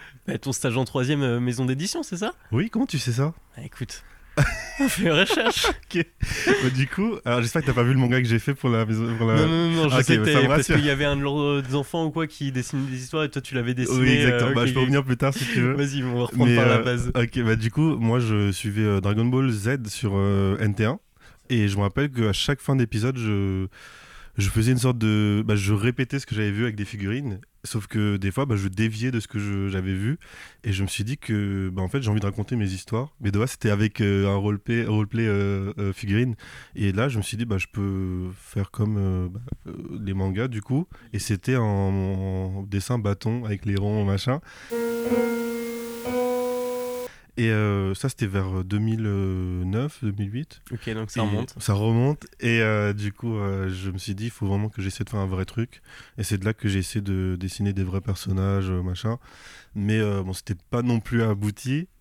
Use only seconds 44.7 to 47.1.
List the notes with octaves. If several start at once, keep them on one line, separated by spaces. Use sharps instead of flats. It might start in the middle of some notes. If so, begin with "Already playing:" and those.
Already playing: A#3
B3
A#3
B3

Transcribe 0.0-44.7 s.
Bah, ton stage en troisième euh, maison d'édition, c'est ça? Oui, comment tu sais ça? Ah, Écoute, on fait une recherche. Bah, Du coup, alors j'espère que t'as pas vu le manga que j'ai fait pour la maison. Pour la... Non, non, non, je ok, sais bah, me t'es- parce qu'il y avait un de leurs enfants ou quoi qui dessinait des histoires et toi tu l'avais dessiné. Oui, exactement. euh, bah, ok, je peux ok. revenir plus tard si tu veux. Vas-y, on va reprendre Mais, par la euh, base. Ok, bah du coup, moi je suivais euh, Dragon Ball Z sur euh, NT1 et je me rappelle qu'à chaque fin d'épisode, je, je faisais une sorte de. Bah, je répétais ce que j'avais vu avec des figurines, sauf que des fois, bah, je déviais de ce que j'avais vu et je me suis dit que bah, fait, j'ai envie de raconter mes histoires, mais de c'était avec euh, un roleplay, euh, euh, figurine. Et là, je me suis dit, bah, je peux faire comme bah, les mangas du coup, et c'était en, en dessin bâton avec les ronds machin.